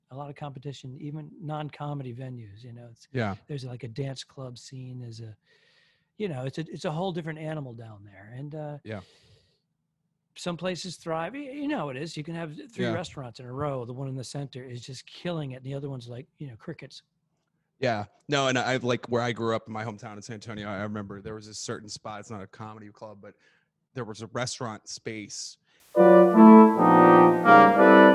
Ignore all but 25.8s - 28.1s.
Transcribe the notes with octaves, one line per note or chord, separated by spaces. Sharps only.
F#3 F4 B4 D5
A3 E4
A#2 F3 B3 D4 D#4 G4
G#2 C#3 G3 A#3
G3 C4 E4 A4 B4 D5